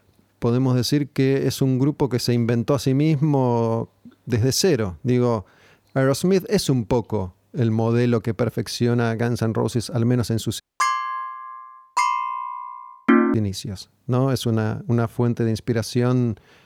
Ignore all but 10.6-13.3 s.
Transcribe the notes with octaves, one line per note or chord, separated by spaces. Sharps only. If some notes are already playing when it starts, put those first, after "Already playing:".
C6 D6 G#6 C7
B5 C6 D6 C7
A#3 C#4 D#4 F4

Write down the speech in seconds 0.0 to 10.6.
podemos decir que es un grupo que se inventó a sí mismo desde cero. Digo, Aerosmith es un poco el modelo que perfecciona Guns N' Roses, al menos en sus